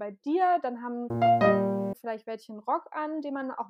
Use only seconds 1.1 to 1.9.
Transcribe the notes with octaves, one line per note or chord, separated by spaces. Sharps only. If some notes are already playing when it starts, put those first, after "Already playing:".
Already playing: A#2
F5
G3 D#5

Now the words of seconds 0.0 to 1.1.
bei dir. Dann haben